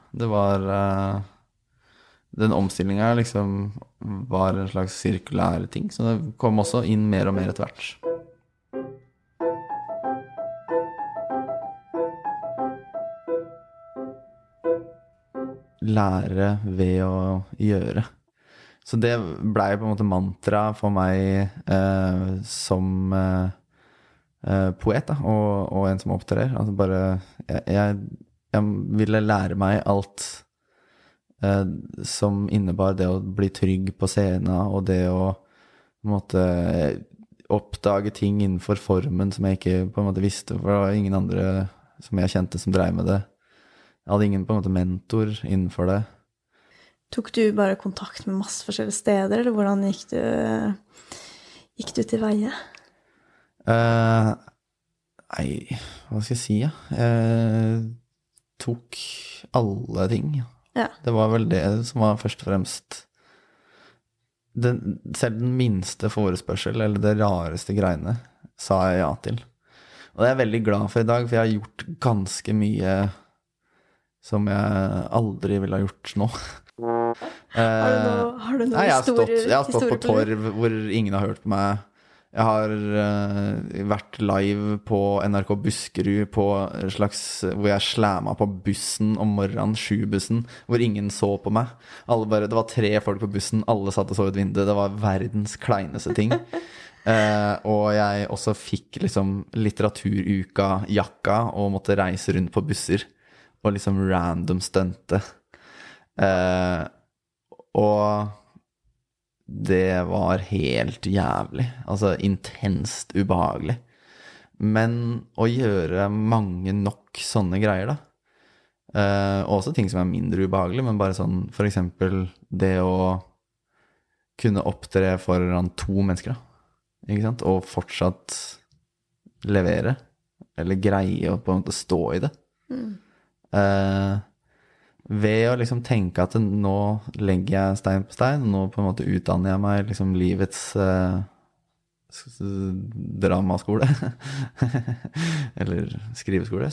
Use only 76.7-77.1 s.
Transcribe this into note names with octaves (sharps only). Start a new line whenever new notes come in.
A#2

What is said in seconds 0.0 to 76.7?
Det var eh, Den omstillinga liksom var en slags sirkulær ting, så det kom også inn mer og mer etter hvert. Lære ved å gjøre. Så det blei på en måte mantra for meg eh, som eh, eh, poet, da, og, og en som opptrer. Altså bare jeg, jeg, jeg ville lære meg alt som innebar det å bli trygg på scenen, og det å måte oppdage ting innenfor formen som jeg ikke på en måte visste, for det var ingen andre som jeg kjente som dreiv med det. Jeg hadde ingen på en måte mentor innenfor det. Tok du bare kontakt med masse forskjellige steder, eller hvordan gikk du, gikk du til veie? Eh, nei, hva skal jeg si, ja? Jeg tok alle ting. Ja. Det var vel det som var først og fremst den, Selv den minste forespørsel, eller det rareste greiene, sa jeg ja til. Og det er jeg veldig glad for i dag, for jeg har gjort ganske mye som jeg aldri ville ha gjort nå.